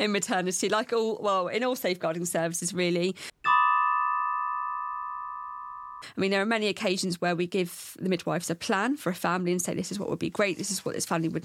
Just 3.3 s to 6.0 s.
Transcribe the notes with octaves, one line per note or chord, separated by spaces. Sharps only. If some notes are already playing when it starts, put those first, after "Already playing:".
B5 C6 D6 D#6 A6 E7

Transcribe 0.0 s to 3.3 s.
in maternity. Like all, well, in all safeguarding services, really.